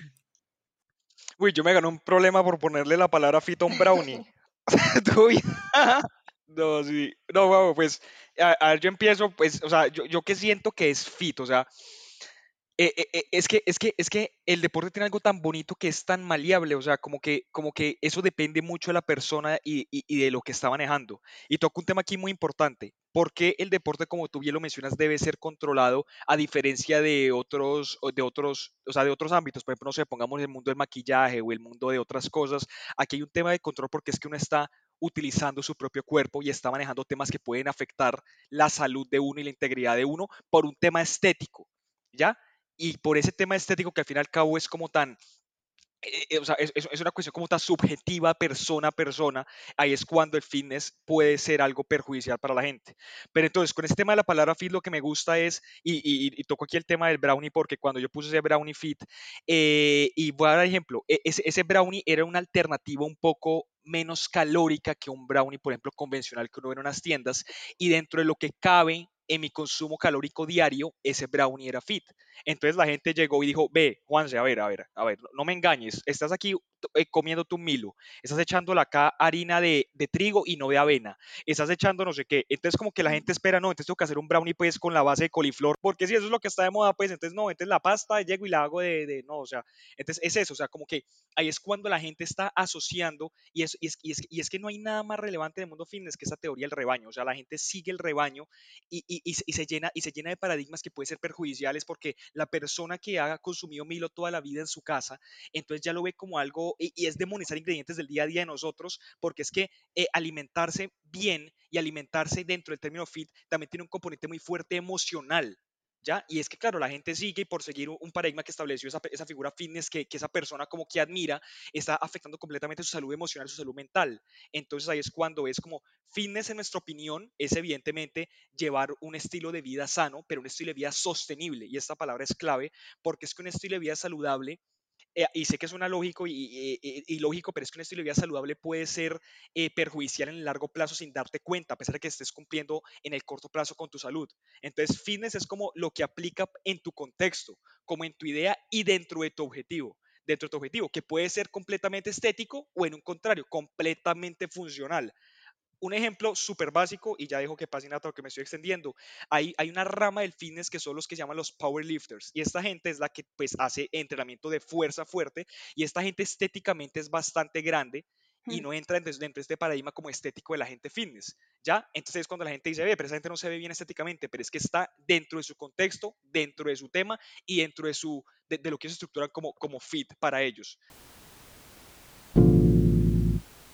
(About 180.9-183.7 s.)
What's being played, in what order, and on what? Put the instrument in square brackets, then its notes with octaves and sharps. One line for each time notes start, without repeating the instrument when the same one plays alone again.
[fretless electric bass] A1 B2 D3 F3